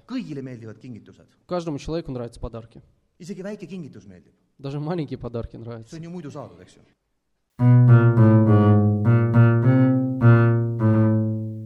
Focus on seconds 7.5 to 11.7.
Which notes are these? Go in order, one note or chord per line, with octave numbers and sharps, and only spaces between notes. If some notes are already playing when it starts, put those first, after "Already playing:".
B2
A#2
A2
G#2
A#2
A#2
C3
A#2
A2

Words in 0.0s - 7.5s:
kõigile meeldivad kingitused, Каждому человеку нравятся подарки. Isegi väike kingitus meeldib. Даже маленькие подарки see нравятся. on ju muidu saadud, eks ju.